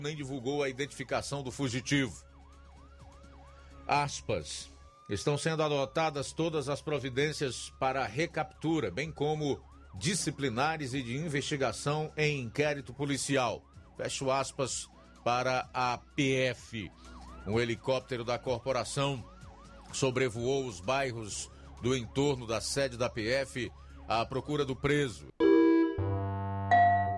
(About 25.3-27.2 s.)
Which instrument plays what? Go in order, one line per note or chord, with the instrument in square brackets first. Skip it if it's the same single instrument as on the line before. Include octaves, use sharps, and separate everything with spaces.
[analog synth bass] E4 [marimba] G4 A#4
[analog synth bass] G2
[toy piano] F5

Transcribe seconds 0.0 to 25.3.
nem divulgou a identificação do fugitivo. Aspas. Estão sendo adotadas todas as providências para a recaptura, bem como disciplinares e de investigação em inquérito policial. Fecho aspas para a PF. Um helicóptero da corporação sobrevoou os bairros do entorno da sede da PF à procura do preso,